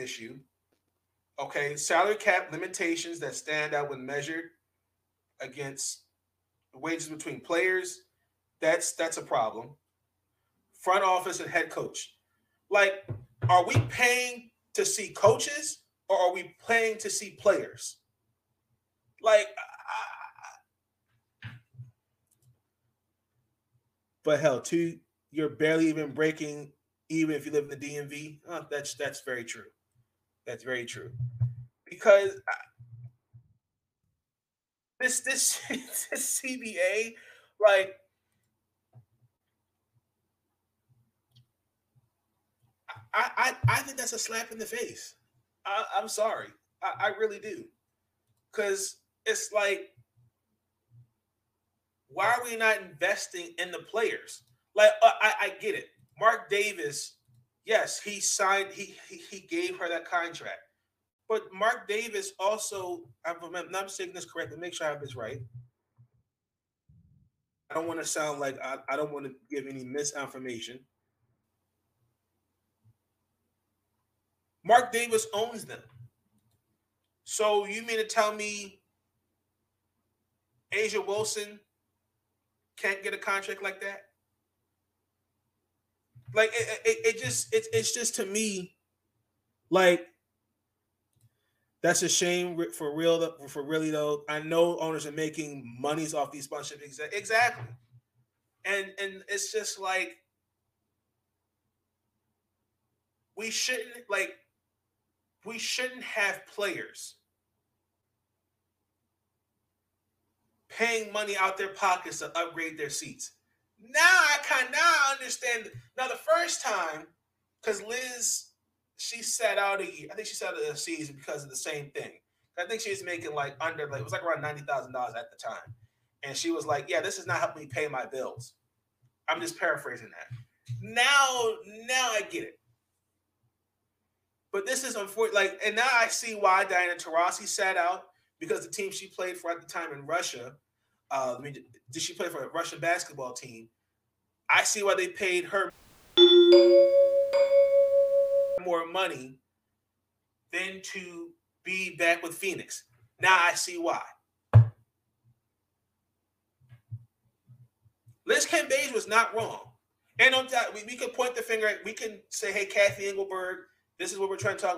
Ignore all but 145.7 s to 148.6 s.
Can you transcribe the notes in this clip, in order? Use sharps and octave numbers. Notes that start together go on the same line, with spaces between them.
F4
C#5
C#5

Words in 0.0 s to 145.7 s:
issue. Okay, salary cap limitations that stand out when measured against wages between players, that's that's a problem. Front office and head coach. Like, are we paying to see coaches or are we paying to see players? Like, but hell, two, you're barely even breaking even if you live in the DMV. Oh, that's that's very true. That's very true. Because this this this CBA, like I, I, I think that's a slap in the face. I, am sorry. I, I really do. Because it's like, why are we not investing in the players? Like, uh, I, I get it. Mark Davis, yes, he signed, he, he, he gave her that contract. But Mark Davis also, I'm not saying this correctly, make sure I have this right. I don't want to sound like I, I don't want to give any misinformation. Mark Davis owns them. So you mean to tell me A'ja Wilson can't get a contract like that? Like it, it, it just it's it's just to me like that's a shame for real for really though. I know owners are making monies off these sponsorships exactly, and and it's just like we shouldn't like we shouldn't have players paying money out their pockets to upgrade their seats. Now I kind of now I understand. Now the first time, because Liz, she sat out a year. I think she sat out a season because of the same thing. I think she was making like under like it was like around ninety thousand dollars at the time, and she was like, "Yeah, this is not helping me pay my bills." I'm just paraphrasing that. Now, now I get it. But this is unfortunate. Like, and now I see why Diana Taurasi sat out because the team she played for at the time in Russia. Uh, I mean, did she play for a Russian basketball team? I see why they paid her